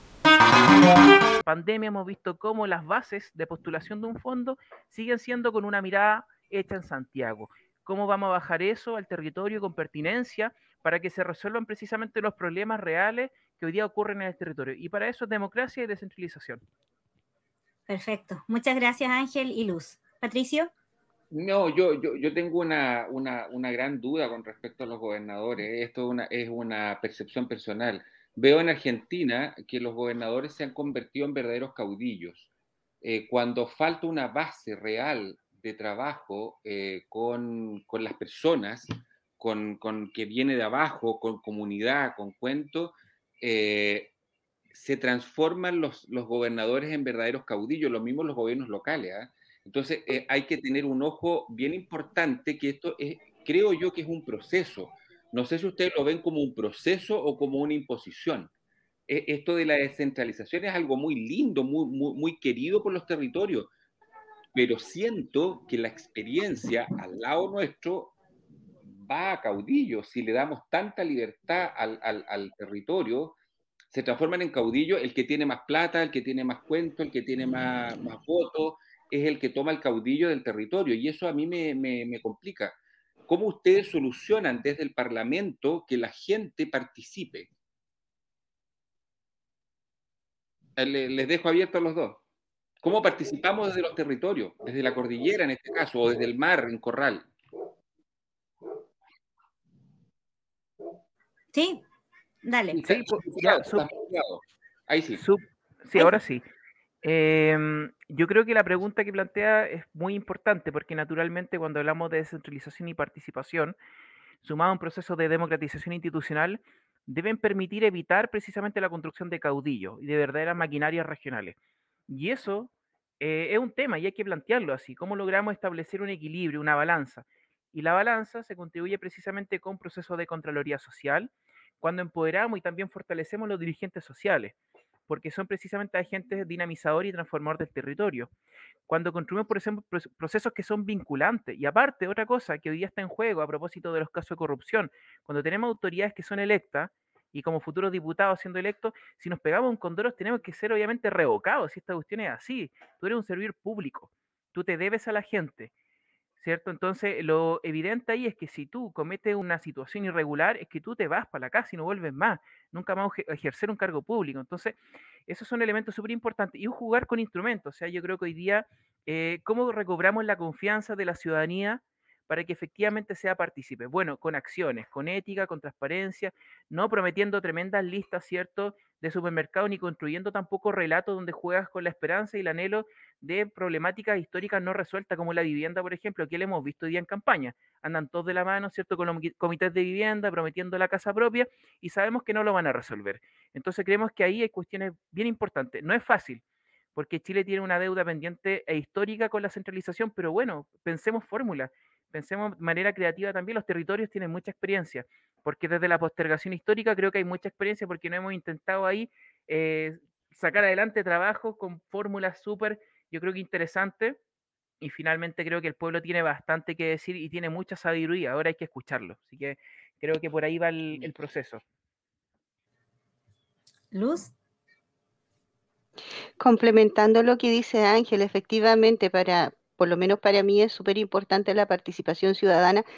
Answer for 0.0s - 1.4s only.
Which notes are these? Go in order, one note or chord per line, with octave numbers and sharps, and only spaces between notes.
D#4
A2
A#2
F#2
F3
F#2
G4
A3